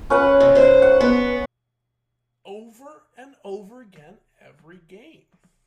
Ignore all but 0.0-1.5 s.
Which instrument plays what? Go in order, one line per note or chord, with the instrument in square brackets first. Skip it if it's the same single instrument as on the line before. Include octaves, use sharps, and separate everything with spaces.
[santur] C#4 B4 F#5
[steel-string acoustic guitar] C3
G#2 C5
[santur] F#5
[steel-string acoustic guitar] B3